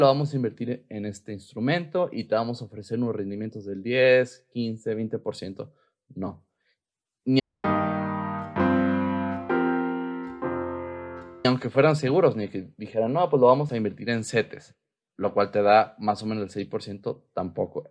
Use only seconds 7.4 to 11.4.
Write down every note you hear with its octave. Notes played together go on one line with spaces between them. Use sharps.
G2 D#3 A#3 D#4 G4
G2 F3 C4
F3 C4 G4 A#4
F2 C3 F3 C4